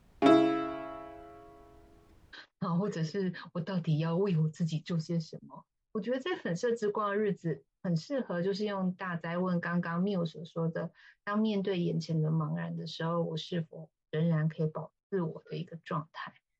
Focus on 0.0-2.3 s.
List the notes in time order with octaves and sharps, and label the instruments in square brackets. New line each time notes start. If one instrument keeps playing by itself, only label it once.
[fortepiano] C#3 E4